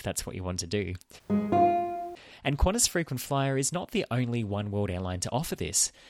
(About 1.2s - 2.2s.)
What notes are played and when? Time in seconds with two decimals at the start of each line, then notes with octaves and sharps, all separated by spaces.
1.30 G#3
1.52 F4